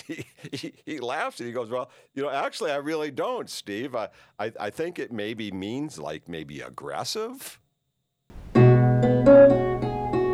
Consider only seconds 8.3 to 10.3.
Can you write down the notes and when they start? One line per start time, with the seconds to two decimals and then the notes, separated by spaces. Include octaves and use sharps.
8.55 B2 G#3 F#4
9.03 B3
9.26 C#4
9.50 F#4
9.82 G#4
10.13 F#4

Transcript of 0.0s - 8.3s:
He, he, he, laughs and he goes, Well, you know, actually, I really don't, Steve. I, I, I think it maybe means like maybe aggressive.